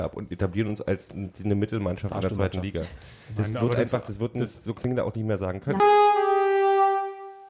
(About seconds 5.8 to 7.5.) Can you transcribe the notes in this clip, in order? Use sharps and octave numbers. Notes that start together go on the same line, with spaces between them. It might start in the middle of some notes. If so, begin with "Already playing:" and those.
Already playing: G#4
G4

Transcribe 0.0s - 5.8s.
ab und etablieren uns als eine Mittelmannschaft in der zweiten Liga. Das Nein, wird einfach, das wird das- so Klingler auch nicht mehr sagen können.